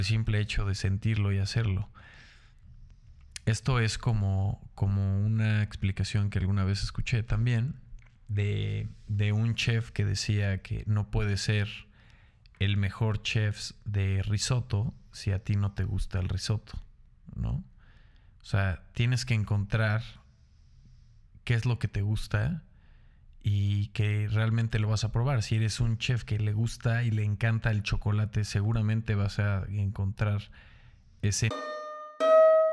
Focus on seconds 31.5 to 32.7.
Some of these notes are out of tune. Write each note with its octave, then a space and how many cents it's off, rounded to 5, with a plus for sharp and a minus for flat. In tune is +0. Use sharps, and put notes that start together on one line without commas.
D#5 -40
D#5 +40